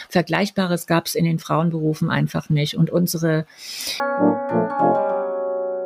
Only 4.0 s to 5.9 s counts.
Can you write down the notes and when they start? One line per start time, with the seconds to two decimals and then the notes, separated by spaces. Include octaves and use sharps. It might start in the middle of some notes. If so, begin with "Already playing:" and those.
Already playing: B3 C#4
4.19 A2 F#3 A#3 D4
4.49 A#2 F3 A3 D4
4.70 C#4
4.79 C3 F3 G#3 A3 D4 F4
4.95 G3
5.09 F#3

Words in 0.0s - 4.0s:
Vergleichbares gab es in den Frauenberufen einfach nicht. Und unsere